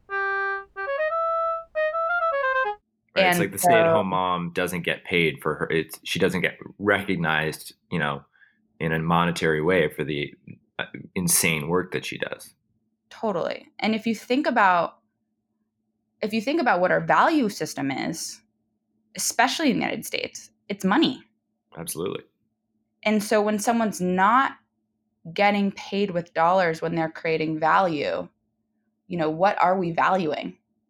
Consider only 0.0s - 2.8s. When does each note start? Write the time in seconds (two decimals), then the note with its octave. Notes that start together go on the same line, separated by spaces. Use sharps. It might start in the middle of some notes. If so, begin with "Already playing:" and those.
0.11 G4
0.77 G4
0.87 C#5
0.99 D#5
1.11 E5
1.76 D#5
1.93 E5
2.09 F5
2.21 E5
2.32 C#5
2.43 C5
2.54 C5
2.65 G#4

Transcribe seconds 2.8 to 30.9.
Right. it's like the so, stay-at-home mom doesn't get paid for her. It's she doesn't get recognized, you know, in a monetary way for the insane work that she does. Totally. And if you think about if you think about what our value system is, especially in the United States, it's money. Absolutely. And so when someone's not getting paid with dollars when they're creating value, you know, what are we valuing?